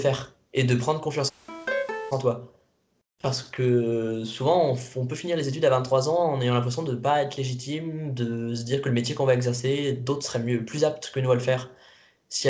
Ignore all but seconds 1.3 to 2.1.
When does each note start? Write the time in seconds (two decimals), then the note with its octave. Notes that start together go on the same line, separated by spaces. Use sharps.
1.48 E4
1.67 C5 C#5
1.89 A4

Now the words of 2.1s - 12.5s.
en toi. Parce que souvent, on, peut finir les études à 23 ans en ayant l'impression de ne pas être légitime, de se dire que le métier qu'on va exercer, d'autres seraient mieux, plus aptes que nous à le faire. Si